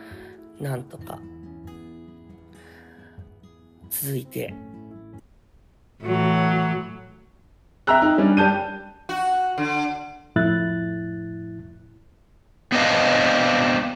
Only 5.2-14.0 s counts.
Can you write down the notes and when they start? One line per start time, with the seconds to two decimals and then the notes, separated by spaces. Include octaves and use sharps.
6.03 A2 E3 F#3
7.87 E5 G5 A#5 E6 F#6
8.02 D#4
8.18 G3 C#4 D4
8.37 G3 G4 A5 G6 D#7
9.09 F#4
9.58 D3
10.36 F2 A2 E4 F#6 A6
12.72 B3 C4 D4 B4 D#5 F5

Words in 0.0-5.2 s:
なんとか、続いて